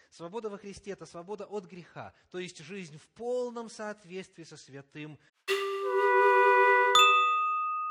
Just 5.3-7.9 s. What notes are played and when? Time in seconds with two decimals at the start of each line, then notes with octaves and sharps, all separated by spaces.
5.48 G4
5.85 B4
6.95 D#6 E7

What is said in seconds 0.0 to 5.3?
Свобода во Христе– это свобода от греха, то есть жизнь в полном соответствии со святым